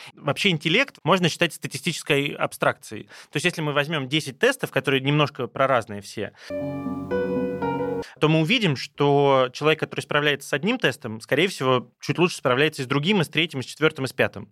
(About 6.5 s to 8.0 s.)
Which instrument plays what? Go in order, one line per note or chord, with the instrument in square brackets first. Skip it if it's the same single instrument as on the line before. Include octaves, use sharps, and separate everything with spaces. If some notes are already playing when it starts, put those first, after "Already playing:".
Already playing: [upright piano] F#2 F#3 [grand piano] D5
[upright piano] C#3
F#2
[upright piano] F#3 [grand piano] B4
[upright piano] F#2
[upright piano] C#3 [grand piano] A#4
[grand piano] B4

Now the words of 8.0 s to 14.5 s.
то мы увидим, что человек, который справляется с одним тестом, скорее всего, чуть лучше справляется и с другим, и с третьим, и с четвертым, и с пятым.